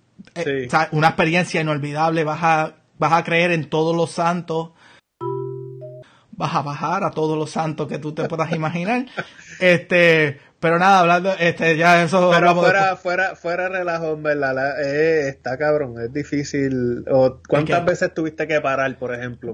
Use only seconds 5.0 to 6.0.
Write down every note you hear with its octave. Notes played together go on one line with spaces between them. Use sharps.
C3 F4 G4 B5 E6
D#5